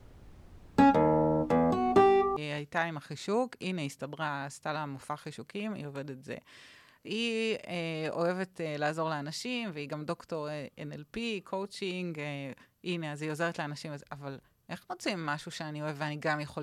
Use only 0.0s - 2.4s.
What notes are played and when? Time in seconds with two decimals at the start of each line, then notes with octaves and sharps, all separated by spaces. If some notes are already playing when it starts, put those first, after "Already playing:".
0.78 C#4
0.94 D#2
1.50 E2
1.72 F#4
1.96 G4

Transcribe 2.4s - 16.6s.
הייתה עם החישוק, הנה, הסתדרה, עשתה לה מופע חישוקים, היא עובדת זה. היא אה, אוהבת אה, לעזור לאנשים, והיא גם דוקטור אה, NLP, coaching, אה, הנה, אז היא עוזרת לאנשים, אז, אבל איך מוצאים משהו שאני אוהב ואני גם יכול